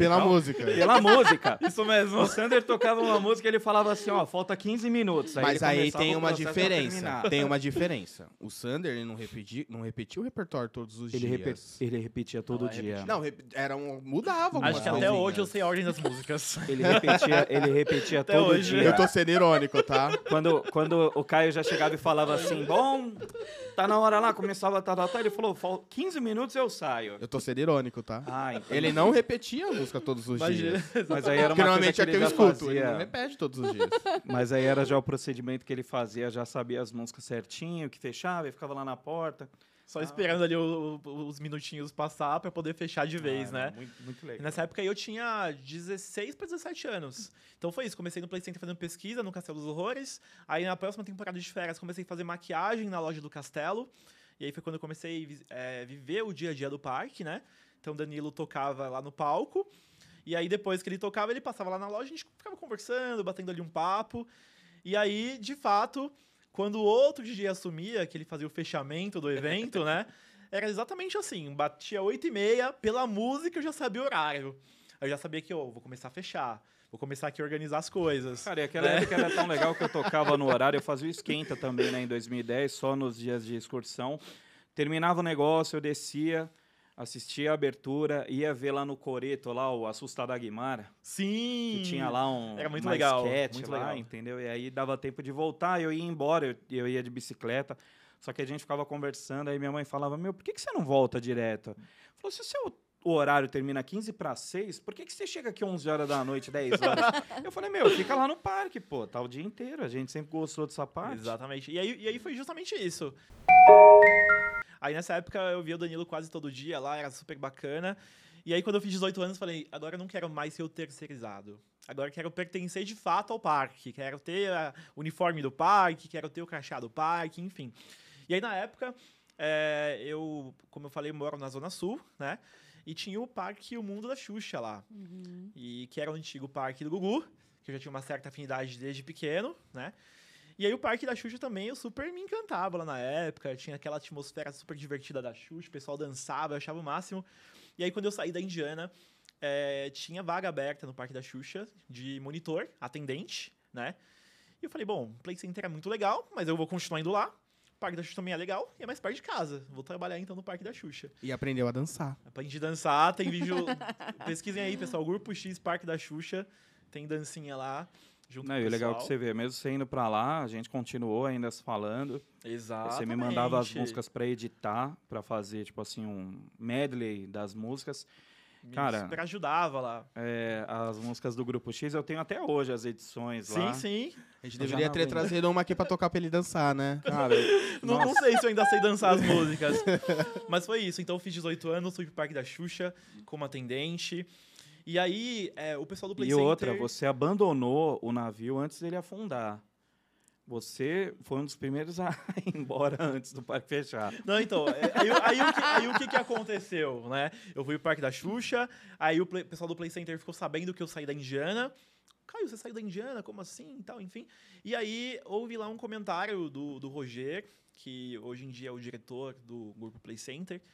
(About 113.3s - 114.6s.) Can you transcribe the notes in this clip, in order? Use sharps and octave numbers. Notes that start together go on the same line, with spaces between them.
F#5 D7
G#4 D#5 A#5
A#6 C7
F6